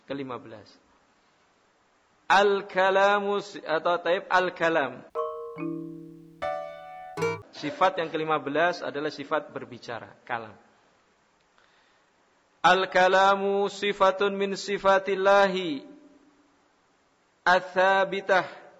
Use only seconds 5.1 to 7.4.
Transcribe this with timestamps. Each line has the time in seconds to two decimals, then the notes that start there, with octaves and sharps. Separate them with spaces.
5.15 A#4 D#5 C6 C#6
5.56 E3 D4 E4
6.42 D5 E5 F#5
7.17 G#2 E3 G#4 A#4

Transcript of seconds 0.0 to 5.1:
Ke-15. Al-kalamu atau taib al-kalam.